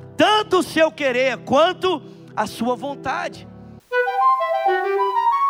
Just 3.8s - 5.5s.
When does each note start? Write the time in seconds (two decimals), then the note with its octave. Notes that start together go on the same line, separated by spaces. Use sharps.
3.91 B4
4.06 G5
4.20 C6
4.40 E5
4.53 G5
4.67 F#4
4.83 G4
4.98 B5
5.15 A#5
5.31 C#6